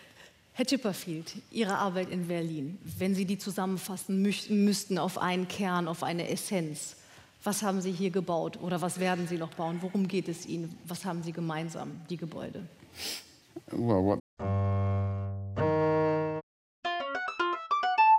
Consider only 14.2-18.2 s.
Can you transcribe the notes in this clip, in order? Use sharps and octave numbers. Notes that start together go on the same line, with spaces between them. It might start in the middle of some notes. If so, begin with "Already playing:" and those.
G2
D#3
F4
C#4
F#5
E6
F4
E5
D6
F#5
A5